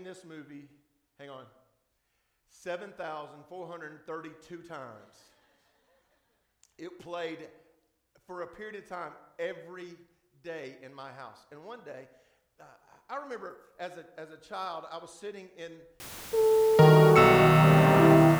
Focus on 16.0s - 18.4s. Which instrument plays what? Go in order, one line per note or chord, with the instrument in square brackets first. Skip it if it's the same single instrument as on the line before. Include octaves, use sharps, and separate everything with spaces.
[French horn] A4
[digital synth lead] D#3 [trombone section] E3 G3 F#4 [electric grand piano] A#4
[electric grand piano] B1 E6 C#7
[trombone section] D2 C3 G3
[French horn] E4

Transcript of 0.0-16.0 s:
this movie, hang on, 7,432 times. It played for a period of time every day in my house. And one day, uh, I remember as a, as a child, I was sitting in